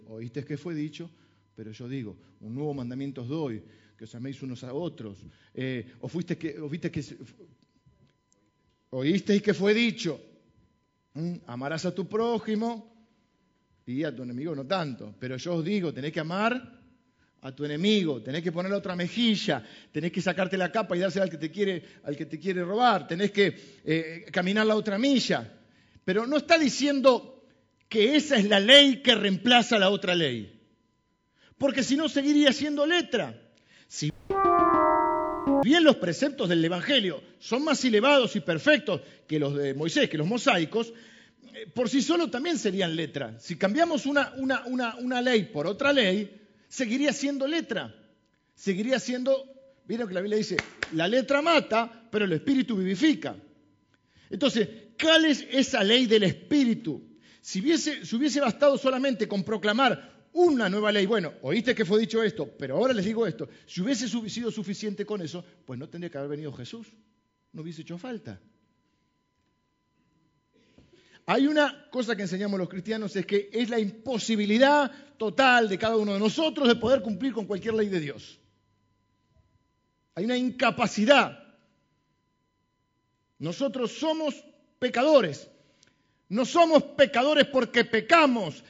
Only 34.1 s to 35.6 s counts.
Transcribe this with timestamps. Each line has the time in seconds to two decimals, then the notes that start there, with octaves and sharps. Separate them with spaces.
34.30 G4
34.45 F4
34.59 E4
34.74 D#4
35.47 C#4